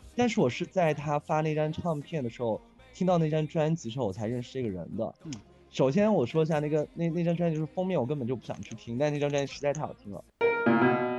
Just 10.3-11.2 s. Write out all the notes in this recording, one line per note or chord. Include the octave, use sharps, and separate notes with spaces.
A#4
A#2
B2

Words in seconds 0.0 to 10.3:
但是我是在他发那张唱片的时候，听到那张专辑之后，我才认识这个人的。嗯，首先我说一下那个那那张专辑就是封面，我根本就不想去听，但那张专辑实在太好听了。